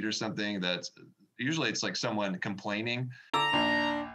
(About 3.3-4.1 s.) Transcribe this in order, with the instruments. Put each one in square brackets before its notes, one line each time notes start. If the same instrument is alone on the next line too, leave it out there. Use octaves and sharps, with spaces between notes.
[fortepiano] D3 D6 E6 [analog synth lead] A#5
[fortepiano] A#1 D#2 [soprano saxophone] D4